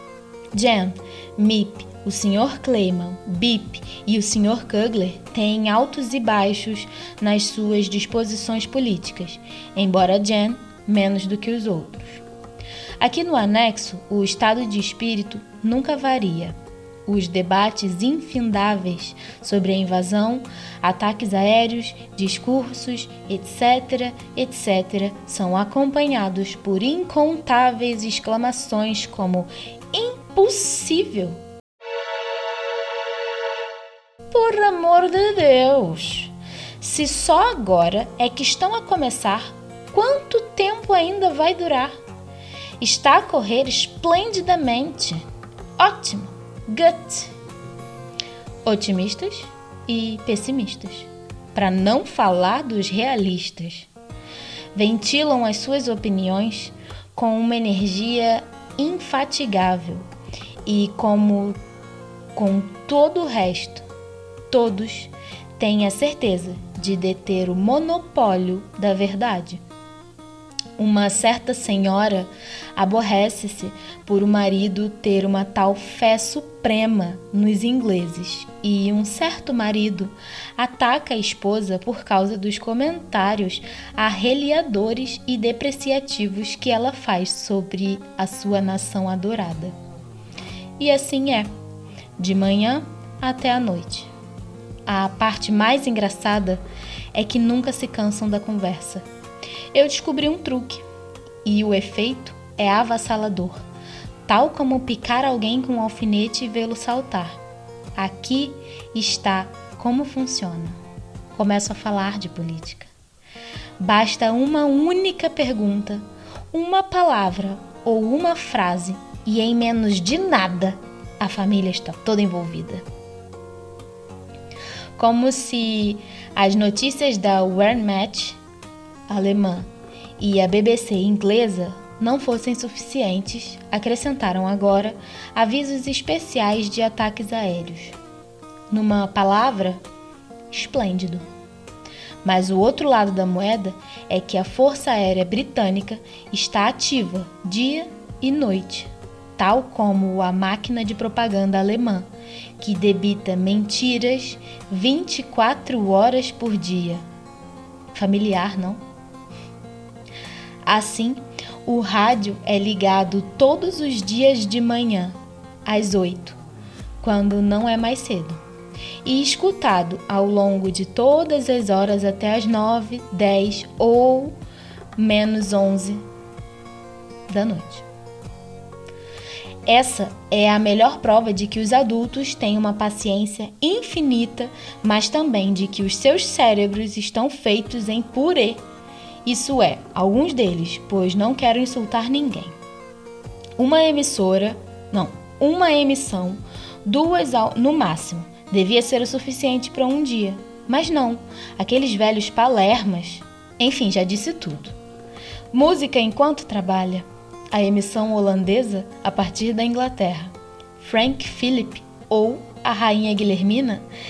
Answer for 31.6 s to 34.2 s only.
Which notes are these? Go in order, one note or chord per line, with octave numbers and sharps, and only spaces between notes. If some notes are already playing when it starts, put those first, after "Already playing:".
A#4 C#5 E5 A5 A#5 F#6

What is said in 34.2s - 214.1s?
Por amor de Deus! Se só agora é que estão a começar, quanto tempo ainda vai durar? Está a correr esplendidamente. Ótimo! gut. Otimistas e pessimistas, para não falar dos realistas. Ventilam as suas opiniões com uma energia infatigável e, como com todo o resto, todos têm a certeza de deter o monopólio da verdade. Uma certa senhora aborrece-se por o marido ter uma tal fé suprema nos ingleses, e um certo marido ataca a esposa por causa dos comentários arreliadores e depreciativos que ela faz sobre a sua nação adorada. E assim é, de manhã até a noite. A parte mais engraçada é que nunca se cansam da conversa eu descobri um truque e o efeito é avassalador, tal como picar alguém com um alfinete e vê-lo saltar. Aqui está como funciona. Começo a falar de política. Basta uma única pergunta, uma palavra ou uma frase e em menos de nada a família está toda envolvida. Como se as notícias da Wehrmacht alemã e a BBC inglesa não fossem suficientes, acrescentaram agora avisos especiais de ataques aéreos. Numa palavra, esplêndido. Mas o outro lado da moeda é que a Força Aérea Britânica está ativa dia e noite, tal como a máquina de propaganda alemã, que debita mentiras 24 horas por dia. Familiar, não? Assim, o rádio é ligado todos os dias de manhã, às 8, quando não é mais cedo, e escutado ao longo de todas as horas até as 9, 10 ou menos 11 da noite. Essa é a melhor prova de que os adultos têm uma paciência infinita, mas também de que os seus cérebros estão feitos em purê isso é, alguns deles, pois não quero insultar ninguém. Uma emissora, não, uma emissão, duas ao, no máximo, devia ser o suficiente para um dia. Mas não, aqueles velhos palermas. Enfim, já disse tudo. Música enquanto trabalha. A emissão holandesa a partir da Inglaterra. Frank Philip ou a Rainha Guilhermina